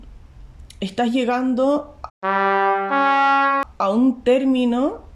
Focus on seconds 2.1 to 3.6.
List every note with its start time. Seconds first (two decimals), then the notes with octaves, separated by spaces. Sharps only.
2.24 G3
2.91 C#4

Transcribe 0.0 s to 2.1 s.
estás llegando